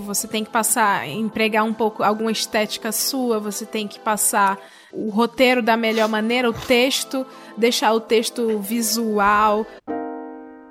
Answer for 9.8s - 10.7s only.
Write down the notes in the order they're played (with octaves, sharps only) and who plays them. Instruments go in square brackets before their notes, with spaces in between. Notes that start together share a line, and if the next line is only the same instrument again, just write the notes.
[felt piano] C4 D#4 A#4 F5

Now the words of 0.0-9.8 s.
Você tem que passar, empregar um pouco alguma estética sua. Você tem que passar o roteiro da melhor maneira, o texto, deixar o texto visual,